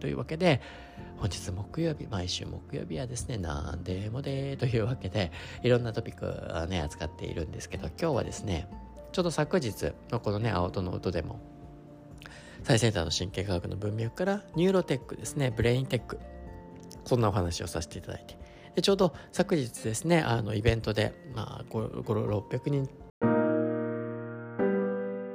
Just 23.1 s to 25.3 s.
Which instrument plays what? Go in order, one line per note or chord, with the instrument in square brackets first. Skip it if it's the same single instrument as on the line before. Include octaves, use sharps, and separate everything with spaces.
[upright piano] A#2 A#3 D#4 A#4
G3 B3 G4